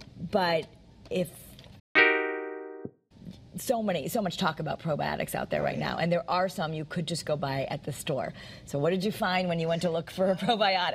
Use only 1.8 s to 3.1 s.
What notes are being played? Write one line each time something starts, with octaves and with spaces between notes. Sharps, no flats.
D#4 F#4 G4 A#4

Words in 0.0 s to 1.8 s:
but if